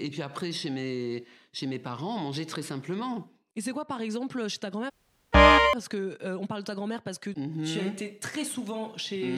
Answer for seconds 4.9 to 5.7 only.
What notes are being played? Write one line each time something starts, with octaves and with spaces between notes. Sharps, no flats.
C2 D4 A#4 D5 D#5 G#5 C6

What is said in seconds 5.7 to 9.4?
Parce que euh, on parle de ta grand-mère parce que Mhm. tu as été très souvent chez, Mhm.